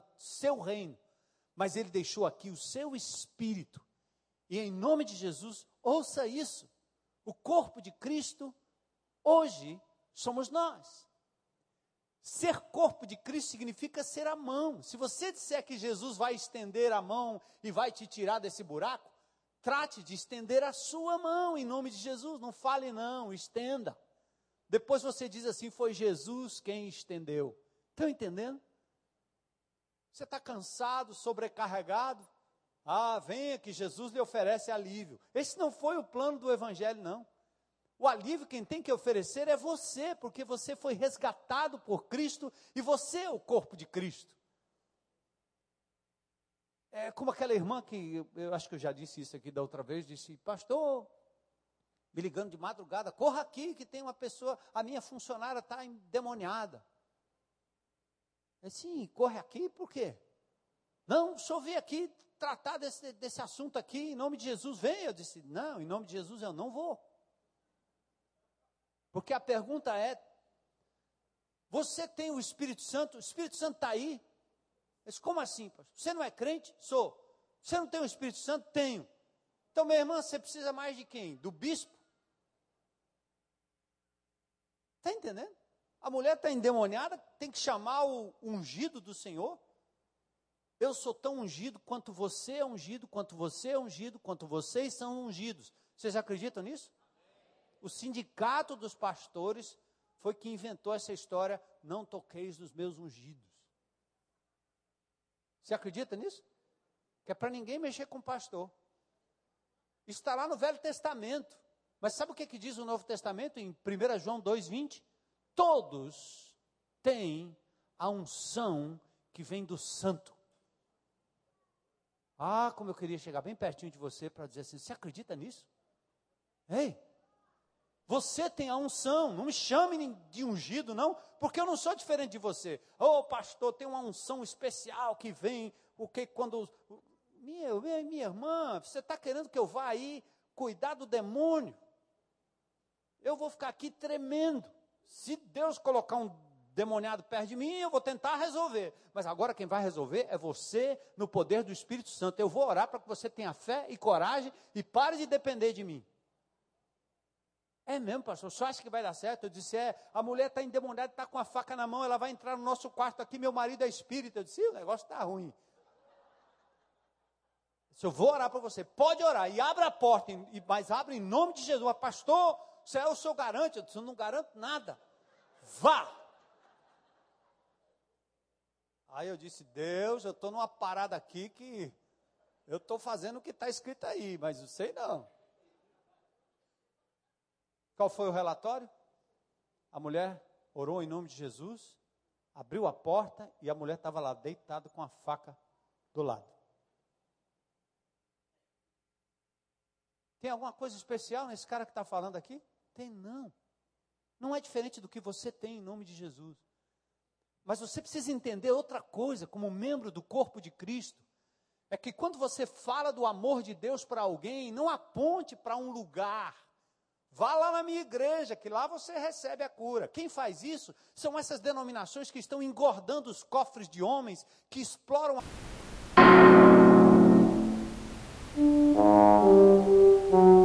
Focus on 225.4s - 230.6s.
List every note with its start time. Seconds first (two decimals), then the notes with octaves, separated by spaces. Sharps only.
226.17 A2 C3 F#3 F#4 C6
228.57 D4
228.95 G#2
229.42 G3
229.84 G4
230.32 F#3